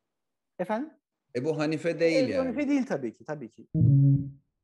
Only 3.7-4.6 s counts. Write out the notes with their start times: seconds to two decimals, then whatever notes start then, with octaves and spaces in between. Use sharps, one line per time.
3.75 D#3
3.81 A#2
3.87 C#3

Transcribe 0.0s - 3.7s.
Efendim? Ebu Hanife değil Ebu yani. Hanife değil tabii ki, tabii ki.